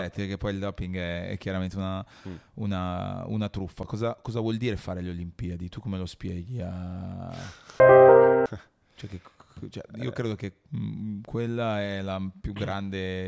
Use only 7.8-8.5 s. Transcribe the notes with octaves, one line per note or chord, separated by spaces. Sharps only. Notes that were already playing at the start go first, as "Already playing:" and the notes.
Already playing: C3 C5 D#5
G4
A#4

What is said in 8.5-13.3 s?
cioè che, cioè, io credo che mh, mm, quella è la più grande